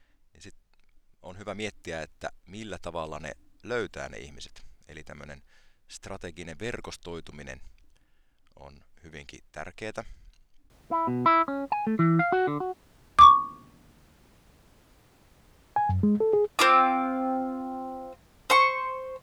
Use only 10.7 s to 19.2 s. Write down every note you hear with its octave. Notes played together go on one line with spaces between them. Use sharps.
E4
B2
E4
C#4
G#5
A3
E3
F5
F#4
D3
F#4
C#6 D6
G#5
F#2
G#3
A4
G#4
C4 F4 D6
C5 C#6